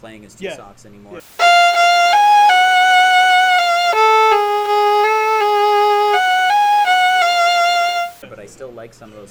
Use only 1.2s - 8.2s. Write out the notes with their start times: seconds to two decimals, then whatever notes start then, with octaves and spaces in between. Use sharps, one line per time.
1.40 F5
1.76 F5
2.13 G#5
2.49 F#5
3.59 F5
3.95 A4
4.32 G#4
4.67 G#4
5.04 A4
5.40 G#4
6.13 F#5
6.50 G#5
6.86 F#5
7.22 F5